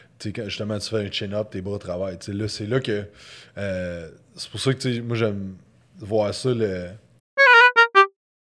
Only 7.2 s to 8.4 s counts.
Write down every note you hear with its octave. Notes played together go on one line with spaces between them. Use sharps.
C#5
B4
A#4
B4
A#4
G4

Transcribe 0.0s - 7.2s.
quand justement tu fais un chin-up, tes bras travaillent. Là, c'est là que. euh, c'est pour ça que moi, j'aime voir ça, le-